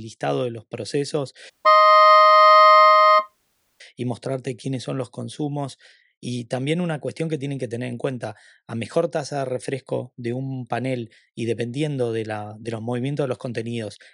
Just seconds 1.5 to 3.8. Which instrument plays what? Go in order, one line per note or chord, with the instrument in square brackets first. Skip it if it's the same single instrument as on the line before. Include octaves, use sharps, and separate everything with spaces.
[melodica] D#5 C6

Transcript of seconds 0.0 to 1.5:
listado de los procesos